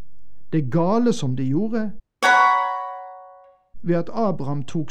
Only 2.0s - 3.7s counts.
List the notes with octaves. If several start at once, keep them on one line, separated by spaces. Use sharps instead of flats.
C#5 F#5 A#5 B5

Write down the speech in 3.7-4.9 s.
ved at Abraham tok